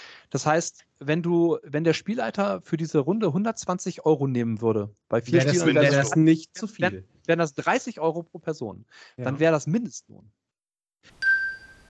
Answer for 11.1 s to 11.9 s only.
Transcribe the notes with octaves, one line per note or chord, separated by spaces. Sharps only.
G6